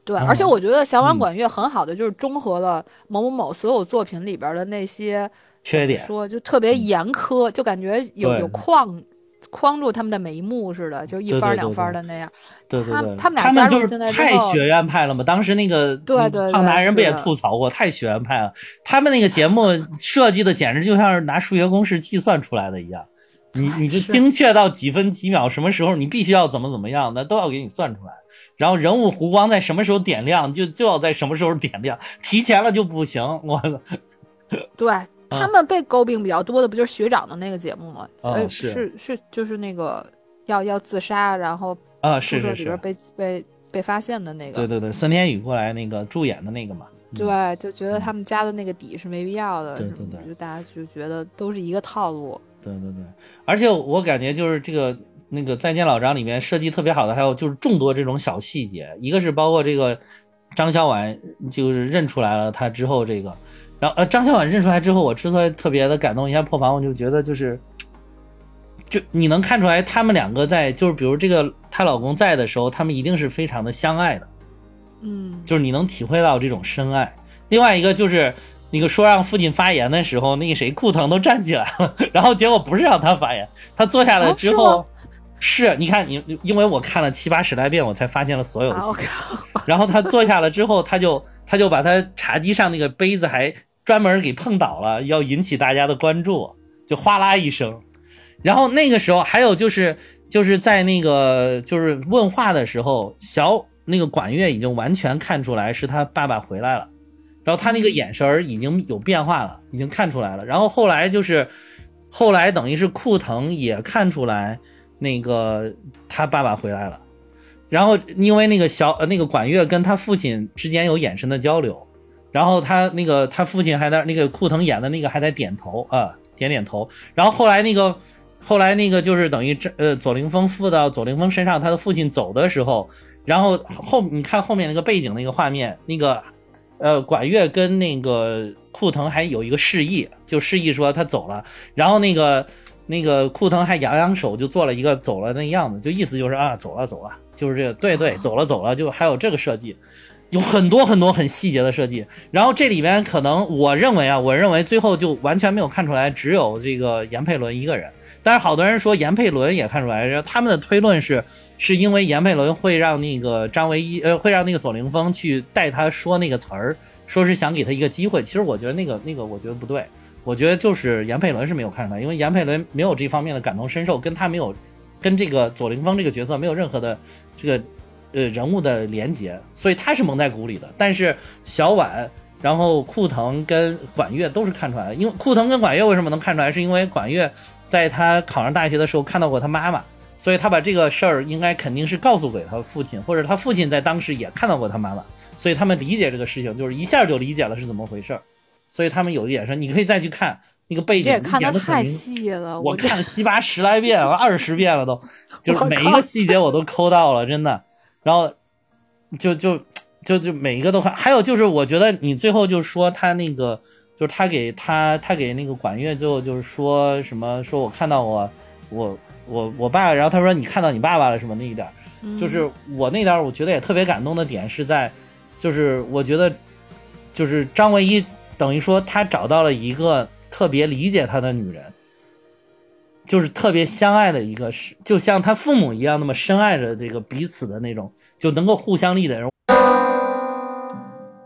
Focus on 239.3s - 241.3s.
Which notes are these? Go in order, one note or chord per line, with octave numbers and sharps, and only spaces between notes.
B3 C4 D4